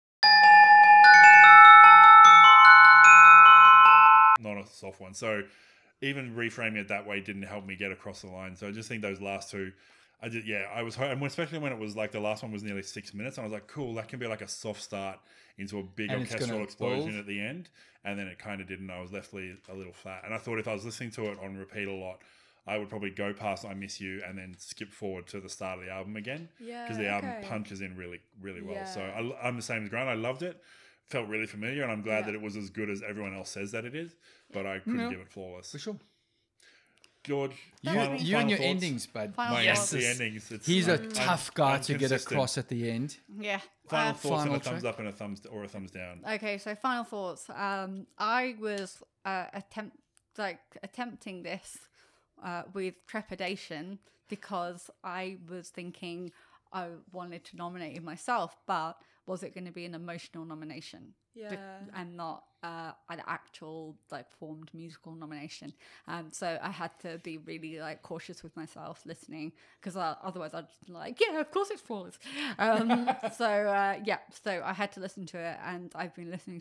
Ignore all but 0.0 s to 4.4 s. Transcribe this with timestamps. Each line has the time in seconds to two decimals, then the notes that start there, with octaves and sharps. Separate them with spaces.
0.23 G#5 A6
0.43 G#5
0.64 G#5
0.83 G#5
1.04 F#6 A6
1.14 C#7
1.23 G#5 E7
1.33 C#7
1.44 E6
1.65 E6
1.84 A5
2.04 E6
2.25 D#6 C#7
2.44 C6
2.65 F#6
2.85 F#6
3.04 E6 D#7
3.25 E6
3.46 C6
3.65 C6
3.85 A5 E7
4.06 A5